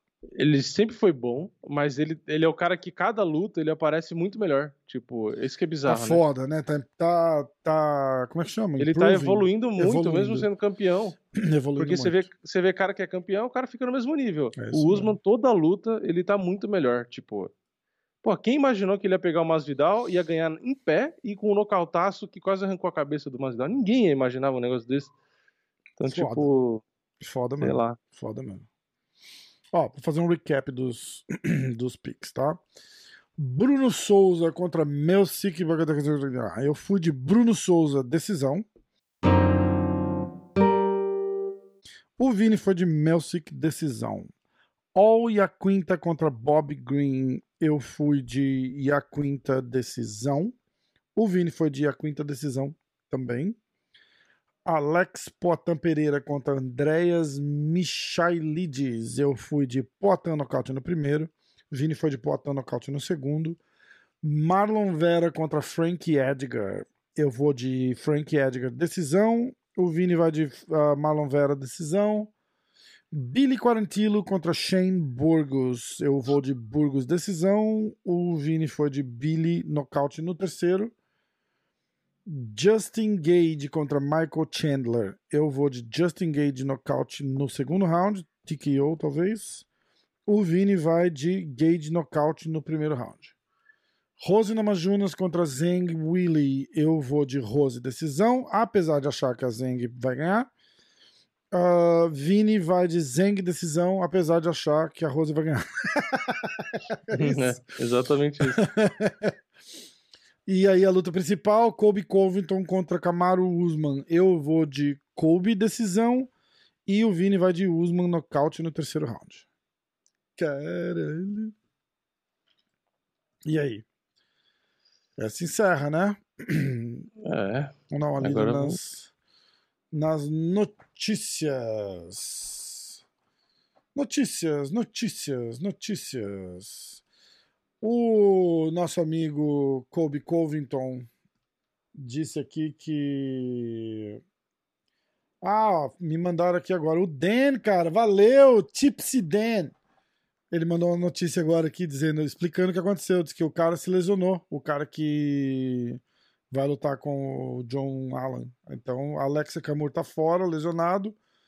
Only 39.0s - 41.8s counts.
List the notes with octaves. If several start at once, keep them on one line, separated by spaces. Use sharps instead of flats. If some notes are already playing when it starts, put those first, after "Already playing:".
F#2 D3 F3 C4 D#4
G3 A#4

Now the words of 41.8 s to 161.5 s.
O Vini foi de Melsic, decisão. All Yaquinta contra Bob Green. Eu fui de Yaquinta, decisão. O Vini foi de Yaquinta, decisão também. Alex Poitin Pereira contra Andreas Michailides. Eu fui de Poitin nocaute no primeiro. Vini foi de Poitin nocaute no segundo. Marlon Vera contra Frank Edgar. Eu vou de Frank Edgar decisão. O Vini vai de ah, Marlon Vera decisão. Billy Quarantillo contra Shane Burgos. Eu vou de Burgos decisão. O Vini foi de Billy nocaute no terceiro. Justin Gage contra Michael Chandler. Eu vou de Justin Gage nocaute no segundo round, TKO talvez. O Vini vai de Gage nocaute no primeiro round. Rose Namajunas contra Zeng Willy. Eu vou de Rose decisão, apesar de achar que a Zeng vai ganhar. Uh, Vini vai de Zeng decisão, apesar de achar que a Rose vai ganhar. é, exatamente isso. e aí a luta principal, Kobe Covington contra Kamaru Usman. Eu vou de Kobe decisão e o Vini vai de Usman nocaute no terceiro round. Caralho. E aí? Essa encerra, né? É. Vamos dar uma lida nas, nas notícias. Notícias, notícias, notícias. O nosso amigo Kobe Covington disse aqui que. Ah, me mandaram aqui agora. O Dan, cara, valeu! Tipsy Dan. Ele mandou uma notícia agora aqui dizendo, explicando o que aconteceu. Diz que o cara se lesionou. O cara que vai lutar com o John Allen. Então, Alexa Camur tá fora, lesionado.